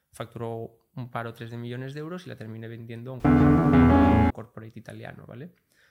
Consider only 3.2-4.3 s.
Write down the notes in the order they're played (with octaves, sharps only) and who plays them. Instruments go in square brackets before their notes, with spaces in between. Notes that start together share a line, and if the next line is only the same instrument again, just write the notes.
[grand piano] E2 [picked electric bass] D3
[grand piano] E2 [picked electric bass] D3
[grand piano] E2 [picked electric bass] E3
[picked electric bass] D3
[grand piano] E2 [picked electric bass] C#3
[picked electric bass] B2
[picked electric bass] G2 [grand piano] C#4
[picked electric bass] G2
A2